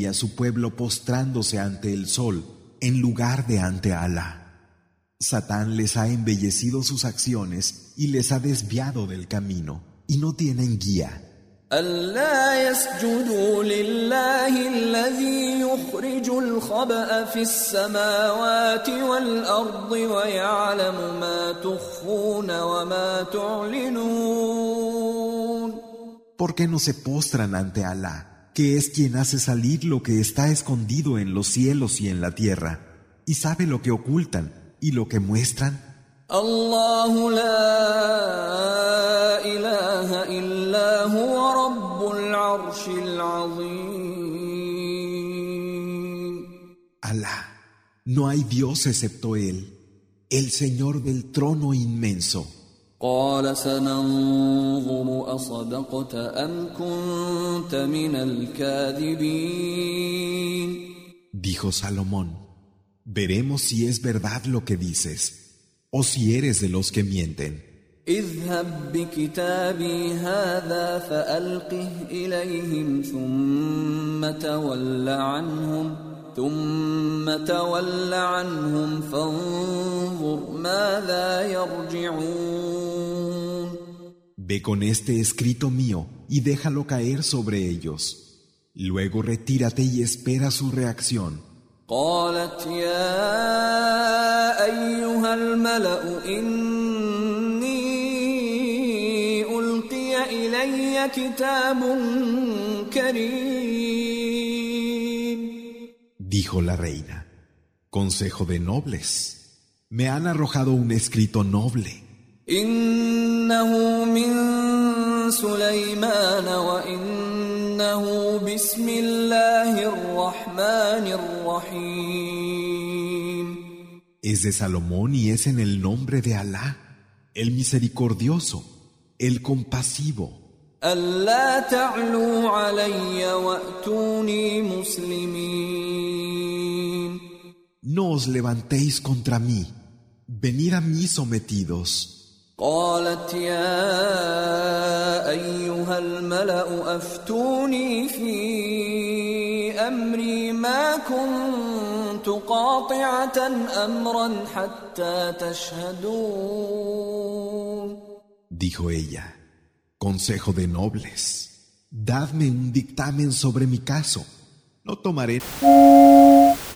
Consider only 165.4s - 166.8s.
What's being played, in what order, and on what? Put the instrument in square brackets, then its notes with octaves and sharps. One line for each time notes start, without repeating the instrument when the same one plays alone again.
[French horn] C#4 [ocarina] F5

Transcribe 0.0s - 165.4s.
a su pueblo postrándose ante el sol en lugar de ante Alá. Satán les ha embellecido sus acciones y les ha desviado del camino y no tienen guía. ألا يسجدوا لله الذي يخرج الخبأ في السماوات والأرض ويعلم ما تخفون وما تعلنون ¿Por qué no se postran ante Alá, que es quien hace salir lo que está escondido en los cielos y en la tierra, y sabe lo que ocultan y lo que muestran? الله لا إله إلا هو رب العرش العظيم Alá, no hay Dios excepto Él, el Señor del trono inmenso. قال سننظر أصدقت أم كنت من الكاذبين Dijo Salomón, veremos si es verdad lo que dices, o si eres de los que mienten. اذهب بكتابي هذا فألقه إليهم ثم تول عنهم ثم تول عنهم فانظر ماذا يرجعون Ve con este escrito mío y déjalo caer sobre ellos. Luego retírate y espera su reacción. قالت يا أيها الملأ إني ألقي إلي كتاب كريم Dijo la reina, consejo de nobles, me han arrojado un escrito noble. إنه من سليمان وإنه بسم الله الرحمن Es de Salomón y es en el nombre de Alá, el misericordioso, el compasivo. ألا تعلوا علي وأتوني مسلمين No os levantéis contra mí, venid a mí sometidos. قالت يا أيها الملأ أفتوني في أمري ما كنت قاطعة أمرا حتى تشهدون Dijo ella, Consejo de nobles, dadme un dictamen sobre mi caso. No tomaré